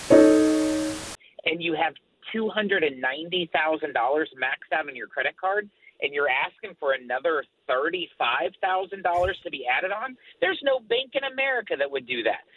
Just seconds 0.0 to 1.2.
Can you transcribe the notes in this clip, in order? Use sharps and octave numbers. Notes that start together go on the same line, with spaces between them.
D#4 A4 C#5